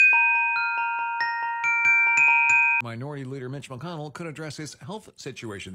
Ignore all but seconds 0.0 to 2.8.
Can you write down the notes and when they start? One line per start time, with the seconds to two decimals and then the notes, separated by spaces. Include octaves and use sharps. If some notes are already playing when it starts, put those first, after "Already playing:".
Already playing: G6 D#7
0.13 A#5
0.35 A#5
0.56 F6
0.78 A#5
0.99 A#5
1.21 A#5 A#6
1.43 A#5
1.64 F6 D7
1.85 G6 D7
2.07 A#5
2.17 D#7
2.28 A#5
2.50 G6 D#7